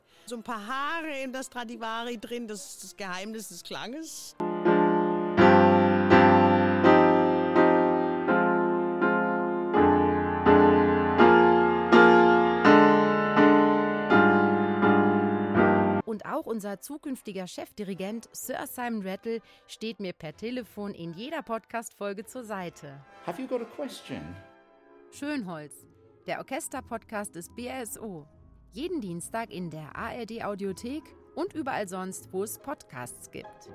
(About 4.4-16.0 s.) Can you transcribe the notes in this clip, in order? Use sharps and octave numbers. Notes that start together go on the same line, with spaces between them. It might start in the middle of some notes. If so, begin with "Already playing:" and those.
Already playing: F3 G#3 D4
F3 G#3 D4
G2 F3 C4 G4
G2 F3 C4 G4
F3 C4 D#4 G4
F3 C4 D#4 G4
F3 G#3 C4 F4
F3 G#3 C4 F4
F2 D3 G#3 D4 G#4
F2 D3 G#3 D4 G#4
F3 A#3 F4 G#4
F3 A#3 F4 G#4
D3 G#3 D4
D3 G#3 D4
G#2 G3 D4 F4 G#4
G#2 G3 D4 F4 G#4
G2 F3 A#3 D#4 G4